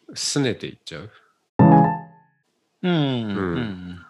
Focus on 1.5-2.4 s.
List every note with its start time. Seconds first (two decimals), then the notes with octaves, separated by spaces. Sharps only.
1.59 C#3 E3 G#3 A5
1.72 G#5
1.84 A5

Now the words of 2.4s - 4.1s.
うん。うん。